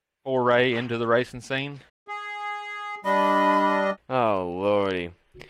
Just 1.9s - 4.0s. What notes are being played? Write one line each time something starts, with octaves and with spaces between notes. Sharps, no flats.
G#4
G3 D4 D#5 B5